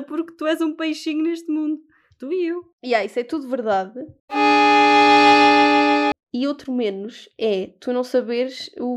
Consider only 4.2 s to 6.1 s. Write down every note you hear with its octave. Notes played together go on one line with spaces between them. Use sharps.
D4 G#4